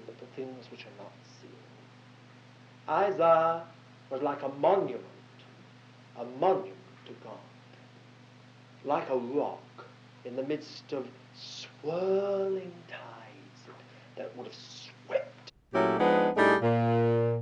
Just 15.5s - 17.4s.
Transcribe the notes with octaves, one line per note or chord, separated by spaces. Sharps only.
A#2 F#3 A3 C#4 E4 G4
F3 G#3 B3 D4 D#4 B4
A2 G3 A3 D4 D#4 G#4
A#2